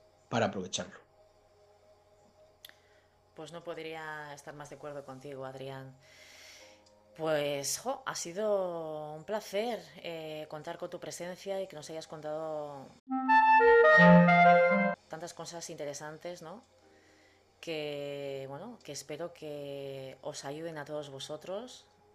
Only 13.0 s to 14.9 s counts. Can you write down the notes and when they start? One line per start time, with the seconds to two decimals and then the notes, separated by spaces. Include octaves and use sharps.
13.10 C4
13.28 A5
13.42 A5
13.60 A#4
13.84 D#5
13.98 F3
14.28 F5
14.46 C5
14.71 G3